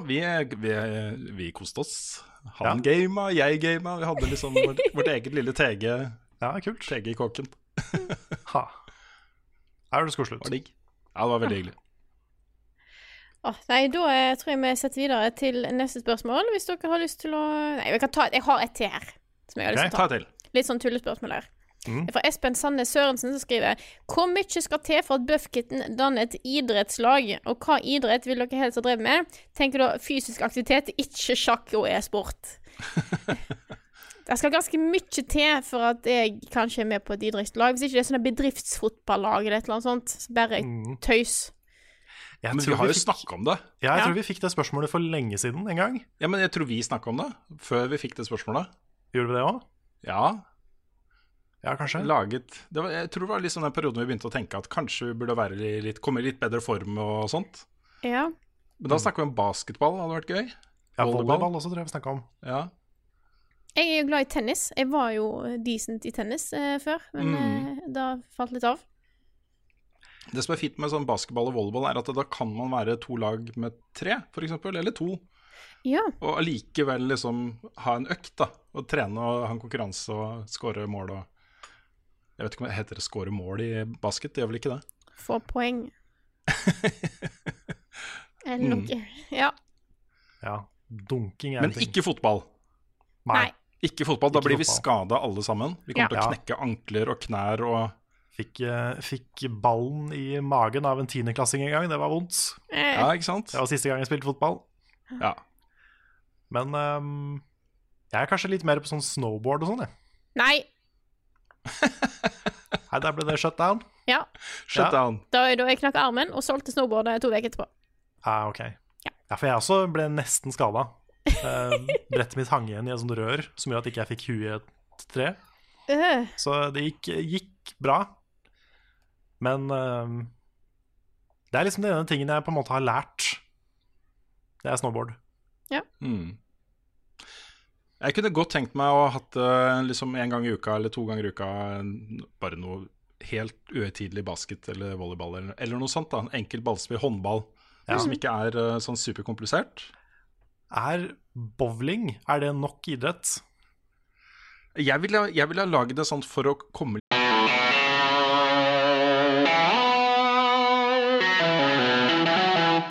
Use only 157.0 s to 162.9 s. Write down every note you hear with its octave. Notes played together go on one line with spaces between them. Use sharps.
B2
A2
C#3
B2
C#3
E3
B3
F#3
E3
C#3
B2
E3
E3
F#3
E3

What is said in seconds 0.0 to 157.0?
vi, vi, vi koste oss. Han gama, jeg gama. Vi hadde liksom vårt, vårt eget lille TG, Ja, kult. TG i kåken. Ha. Her høres koselig Det ut. Ja, det var veldig hyggelig. Åh, nei, da eh, tror jeg vi setter videre til neste spørsmål, hvis dere har lyst til å Nei, jeg, kan ta, jeg har et til her. Som jeg har lyst til å ta ta. til. Litt sånn tullespørsmål her. Mm. Fra Espen Sandnes Sørensen som skriver Hvor mye skal til for at Buffkitten danner et idrettslag, og hva idrett vil dere helst ha drevet med? Tenker da fysisk aktivitet, ikke sjakk og e-sport. det skal ganske mye til for at jeg kanskje er med på et idrettslag. Hvis ikke det er sånne bedriftsfotballag eller et eller annet sånt. Så bare Mm. tøys. Jeg Men vi har jo fikk- snakka om det. Ja, jeg Ja. tror vi fikk det spørsmålet for lenge siden en gang. Ja, men jeg tror vi snakka om det før vi fikk det spørsmålet. Gjorde vi det òg? Ja, Ja, kanskje. laget det var, Jeg tror det var liksom den perioden vi begynte å tenke at kanskje vi burde være litt, komme i litt bedre form og sånt. Ja. Men da snakker vi om basketball, hadde vært gøy. Ja, volleyball. volleyball også, tror jeg vi snakka om. Ja. Jeg er jo glad i tennis. Jeg var jo decent i tennis eh, før, men Mm. eh, da falt litt av. Det som er fint med sånn basketball og volleyball, er at da kan man være to lag med tre, f.eks., eller to. Ja. Og allikevel liksom ha en økt, da. Og trene og ha en konkurranse og score mål og Jeg vet ikke om det heter skåre score mål i basket, det gjør vel ikke det? Få poeng. Eller Mm. Ja. Ja. Dunking er Men en ting. ikke fotball. Nei. Ikke fotball, Da Ikke blir vi fotball. skada alle sammen. Vi kommer Ja. til å knekke ankler og knær og Fikk, eh, fikk ballen i magen av en tiendeklassing en gang. Det var vondt. Eh, Ja, ikke sant? Det var siste gang jeg spilte fotball. Ja. Men um, jeg er kanskje litt mer på sånn snowboard og sånn, jeg. Nei. Nei, der ble det shut down. Ja. Shut Ja. down. Da, da jeg knakk armen og solgte snowboardet to uker etterpå. Ja, ok. Ja, for jeg også ble nesten skada. brettet mitt hang igjen i et sånt rør som gjør at ikke jeg fikk huet i et tre. Uh. Så det gikk, gikk bra. Men ehm, det er liksom den ene tingen jeg på en måte har lært. Det er snowboard. Mm. Jeg kunne godt tenkt meg å ha hatt det liksom en gang i uka eller to ganger i uka bare noe helt uhøytidelig basket eller volleyball eller, eller noe sånt. da Enkelt ballspill, håndball, Ja. som ikke er eh, sånn superkomplisert. Er bowling er det nok idrett? Jeg ville ha- jeg ville ha laget det sånn for å komme